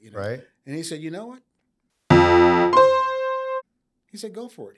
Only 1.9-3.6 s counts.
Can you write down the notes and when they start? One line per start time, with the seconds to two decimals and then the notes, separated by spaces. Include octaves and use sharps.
2.10 F2
2.73 C5 C6